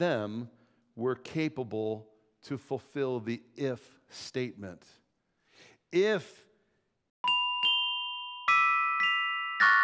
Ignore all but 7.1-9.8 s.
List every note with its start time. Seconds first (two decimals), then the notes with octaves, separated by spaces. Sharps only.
7.24 B5 F7
7.63 F7 G7
8.48 D6 E6 B6 D#7
9.00 B6 F7
9.60 C#6 D6 F6 F#6 A6 A#6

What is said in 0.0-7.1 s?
them were capable to fulfill the if statement. If